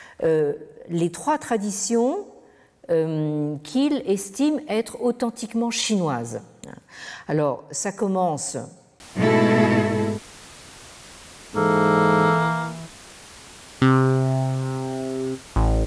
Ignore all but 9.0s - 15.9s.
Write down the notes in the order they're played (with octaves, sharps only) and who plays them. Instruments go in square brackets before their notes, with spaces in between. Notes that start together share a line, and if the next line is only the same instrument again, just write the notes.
[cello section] G#2 B2 G#3 A3 E4 A4
[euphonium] G#2 [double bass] E3 [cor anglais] A#3 [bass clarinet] A4
[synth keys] C3
A1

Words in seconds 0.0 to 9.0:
les trois traditions qu'il estime être authentiquement chinoises. Alors, ça commence